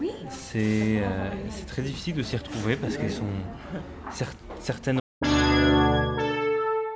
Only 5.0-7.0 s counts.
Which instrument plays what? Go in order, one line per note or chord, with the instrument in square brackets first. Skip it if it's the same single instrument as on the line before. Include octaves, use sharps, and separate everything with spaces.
[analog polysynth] D2 B2 D4 G#6
A4